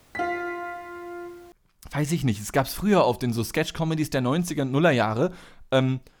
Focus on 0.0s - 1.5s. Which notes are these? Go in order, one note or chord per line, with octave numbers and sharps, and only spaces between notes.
F4 B6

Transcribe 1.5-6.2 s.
weiß ich nicht, es gab es früher auf den so Sketch-Comedies der 90er und Nullerjahre, ähm,